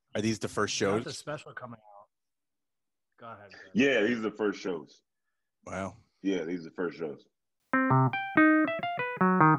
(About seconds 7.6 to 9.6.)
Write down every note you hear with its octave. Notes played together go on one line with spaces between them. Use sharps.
C4
C3
G5
D#4
E5
F5
B4
F#3
D#3